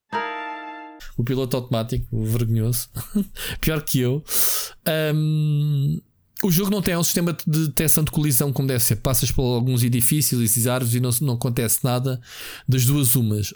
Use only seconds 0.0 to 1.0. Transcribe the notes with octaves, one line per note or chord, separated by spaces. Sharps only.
D#4 E4 A#4 F5 A5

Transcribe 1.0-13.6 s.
o piloto automático, vergonhoso, pior que eu. Um, o jogo não tem um sistema de detecção de colisão como deve ser. Passas por alguns edifícios e árvores e não, não acontece nada das duas umas.